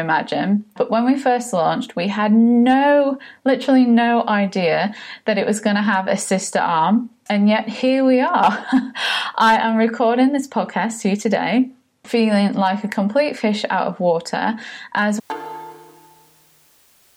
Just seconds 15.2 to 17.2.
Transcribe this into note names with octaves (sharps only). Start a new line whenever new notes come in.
D#3 F4 A4